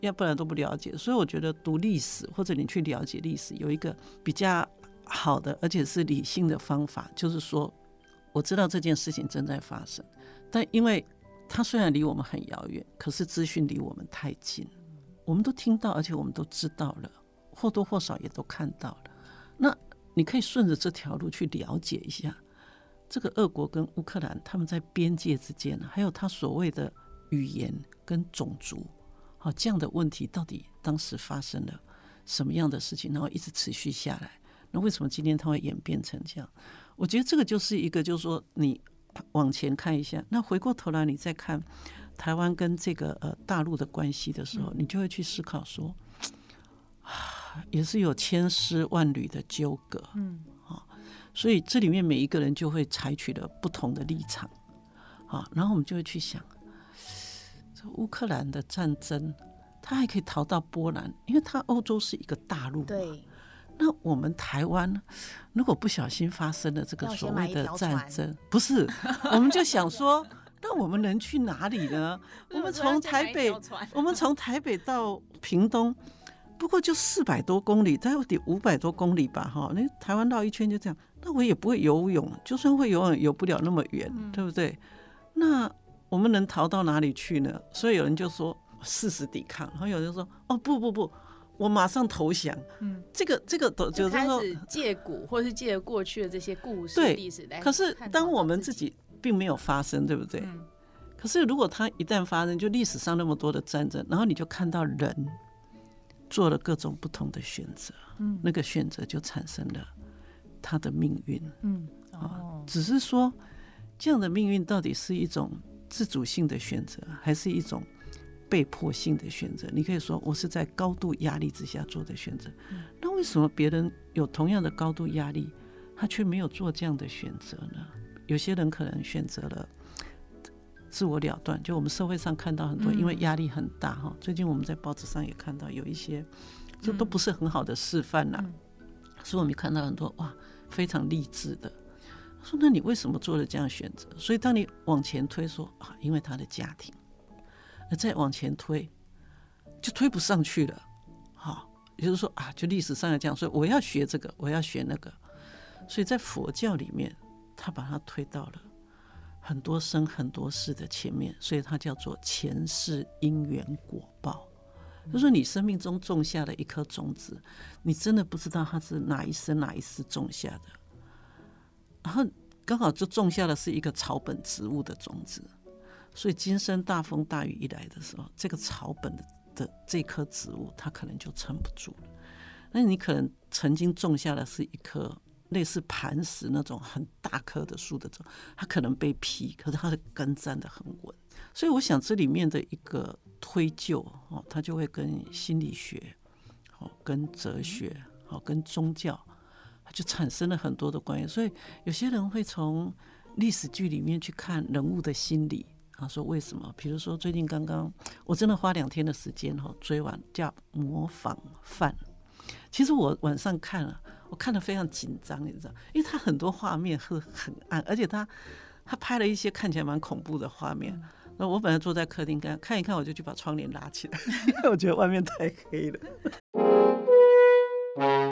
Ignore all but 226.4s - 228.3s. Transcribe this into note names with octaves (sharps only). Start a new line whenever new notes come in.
F3 G3 A#3 C4 G#4
B4
C#3